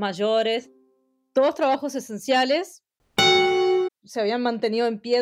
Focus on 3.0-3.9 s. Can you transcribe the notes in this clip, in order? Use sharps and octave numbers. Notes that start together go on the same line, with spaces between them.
F#4 A4 F#5 G5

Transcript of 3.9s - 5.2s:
se habían mantenido en pie